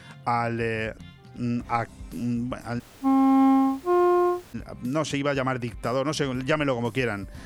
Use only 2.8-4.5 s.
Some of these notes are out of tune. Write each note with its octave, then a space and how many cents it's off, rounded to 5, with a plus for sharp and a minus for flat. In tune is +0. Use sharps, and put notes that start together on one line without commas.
C4 +45
F4 +25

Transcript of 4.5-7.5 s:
no se iba a llamar dictador, no sé, llámelo como quieran,